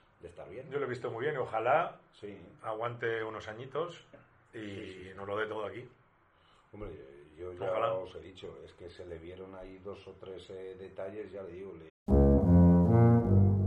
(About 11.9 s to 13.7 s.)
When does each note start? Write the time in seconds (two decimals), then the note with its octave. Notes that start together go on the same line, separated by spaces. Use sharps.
12.09 C#2
12.42 F2
12.90 A#2
13.26 G1